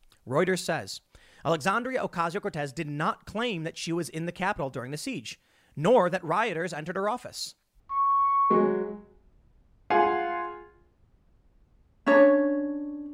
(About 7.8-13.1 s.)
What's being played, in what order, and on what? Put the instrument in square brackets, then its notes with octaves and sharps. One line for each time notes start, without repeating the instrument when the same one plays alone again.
[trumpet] C#6
[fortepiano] F#3 G#3
F4 G#4 F5 F#5 G#5
[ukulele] C#4 D4 C#5